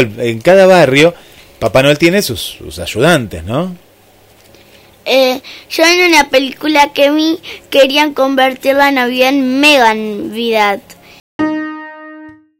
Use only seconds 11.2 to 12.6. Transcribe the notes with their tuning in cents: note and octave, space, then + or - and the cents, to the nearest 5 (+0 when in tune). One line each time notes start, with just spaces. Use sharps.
D#4 -10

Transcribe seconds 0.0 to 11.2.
En cada barrio, Papá Noel tiene sus, sus ayudantes, ¿no? Eh, yo en una película que vi querían convertir la Navidad en mega Navidad.